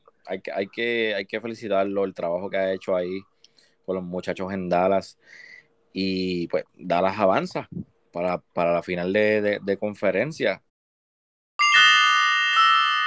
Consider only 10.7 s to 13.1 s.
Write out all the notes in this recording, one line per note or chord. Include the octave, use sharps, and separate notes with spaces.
D6 C7 F7
D#6 F#6 A6 A#6 E7 G7
E6 A#6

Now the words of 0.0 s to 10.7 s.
hay, que- hay, que, hay que felicitarlo, el trabajo que ha hecho ahí con los muchachos en Dallas. Y pues Dallas avanza para, para la final de, de- conferencia.